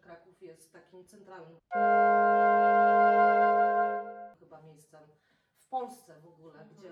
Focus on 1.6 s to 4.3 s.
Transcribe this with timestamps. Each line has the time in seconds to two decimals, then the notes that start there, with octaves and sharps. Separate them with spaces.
1.74 G#3 A#4 C5 F5